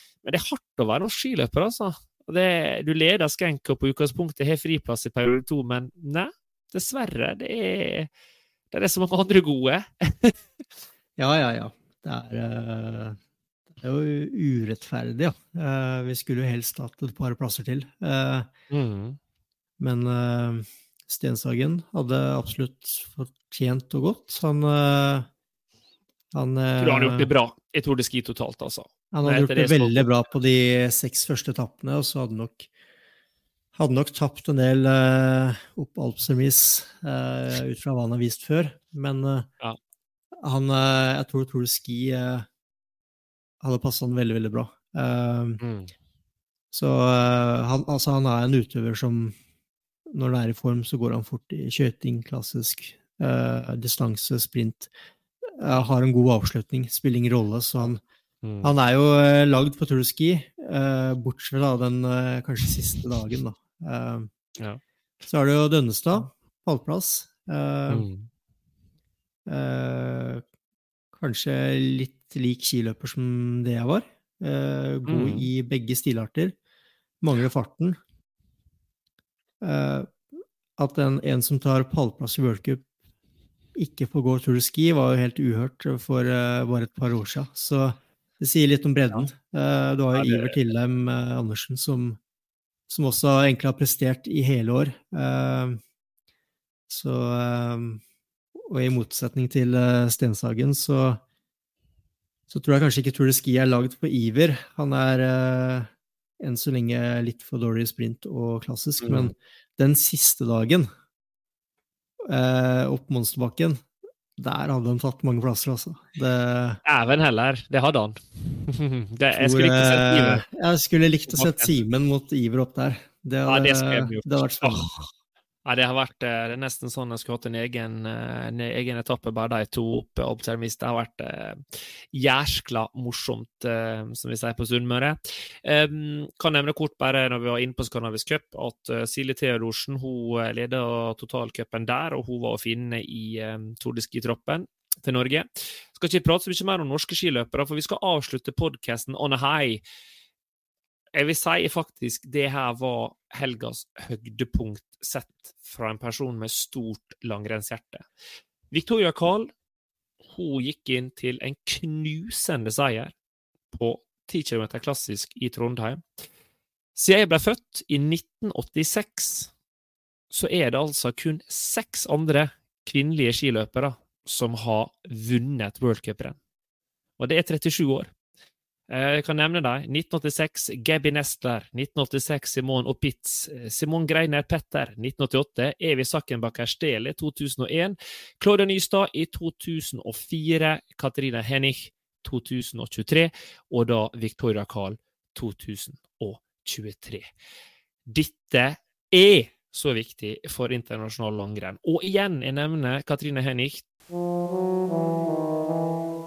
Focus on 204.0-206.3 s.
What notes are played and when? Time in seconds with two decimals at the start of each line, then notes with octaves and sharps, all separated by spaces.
204.12 F3
204.49 F#3
204.89 E3
205.27 D#3
205.66 E3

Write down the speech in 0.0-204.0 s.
men det er hardt å være norsk skiløper, altså. Det, du leder Skankup på utgangspunktet, har friplass i periode to, men nei, dessverre. Det er, det er så mange andre gode. Ja, ja, ja. Det er, eh, det er jo urettferdig, ja. Eh, Vi skulle jo helst hatt et par plasser til. Mm. Men eh, Stenshagen hadde absolutt fortjent og godt. Han eh, Han, eh, Jeg tror han har gjort det bra i Tour de Ski totalt, altså. han har hadde gjort det det veldig bra på de seks første etappene, og så hadde han nok hadde nok tapt en del uh, opp Alpsermis uh, ut fra hva han har vist før. Men uh, Ja. han eh, Jeg tror Tour de Ski eh, hadde passa han veldig, veldig bra. Eh, Så uh, han, altså, han er en utøver som når han er i form, så går han fort i skøyting, klassisk, uh, distanse, sprint. Eh, har en god avslutning, spiller ingen rolle, så han, han er jo lagd på Tour de Ski, bortsett fra den kanskje siste dagen, da. Eh, Ja. Så er det jo Dønnestad, pallplass. Eh, Mm. kanskje litt lik skiløper som det jeg var. Eh, god Mm. i begge stilarter. Mangler farten. Eh, at en, en som tar pallplass i World Cup, ikke får gå Tour de Ski, var jo helt uhørt for eh, bare et par år siden. Så det sier litt om bredden. Du har jo Ja, det- Iver Tillem Andersen, som, som også egentlig har prestert i hele år. Så Og i motsetning til Stenshagen, så så tror jeg kanskje ikke Tour er lagd for Iver. Han er eh, enn så lenge litt for dårlig i sprint og klassisk, Mm. men den siste dagen eh, opp Monsterbakken, der hadde han tatt mange plasser, altså. Det, heller, det hadde han. det, jeg skulle ikke sett eh, Iver. Jeg skulle likt å sett Simen mot Iver opp der. Det Ja, det det hadde vært spennende. Ja, det har vært eh, det er nesten sånn jeg skulle hatt en egen, eh, en egen etappe, bare de to opp opp til Termis. Det har vært eh, jæskla morsomt, eh, som vi sier på Sunnmøre. Eh, kan nevne kort, bare når vi var inne på Skandinavisk Cup, at uh, Silje Theodorsen hun eh, leder totalcupen der, og hun var å finne i um, Tour de Ski-troppen til Norge. Skal ikke prate så mye mer om norske skiløpere, for vi skal avslutte podkasten on a high. Jeg vil si faktisk det her var helgas høydepunkt sett fra en person med stort langrennshjerte. Victoria Carl hun gikk inn til en knusende seier på 10 km klassisk i Trondheim. Siden jeg ble født i 1986, så er det altså kun seks andre kvinnelige skiløpere som har vunnet worldcuprenn. Og det er 37 år. Eh, Jeg kan nevne deg. 1986 Gabby Nestler. 1986 Simon Opitz. eh, Simon Greiner Petter. 1988 Evi Sakkenbakker Stele. 2001 Claudia Nystad i 2004. Katarina Hennig 2023. Og da Victoria Carl 2023. Dette er så viktig for internasjonal langrenn. Og igjen, jeg nevner Katrine Hennig